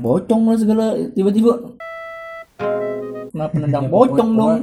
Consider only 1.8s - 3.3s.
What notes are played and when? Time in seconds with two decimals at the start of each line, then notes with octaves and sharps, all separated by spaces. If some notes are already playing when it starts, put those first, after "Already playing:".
Already playing: E5
2.59 B2 G#3 C4 F5
2.80 E5
3.01 D#5
3.14 D#5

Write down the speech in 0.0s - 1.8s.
pocong lah segala tiba-tiba